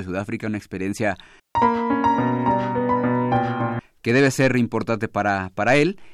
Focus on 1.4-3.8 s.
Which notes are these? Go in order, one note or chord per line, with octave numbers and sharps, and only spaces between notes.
A#5
A#3 B5
C#4
A#5
B2
G3 A#5
B3
B5
B2
A#2 G5
A#2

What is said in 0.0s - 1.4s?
a Sudáfrica, una experiencia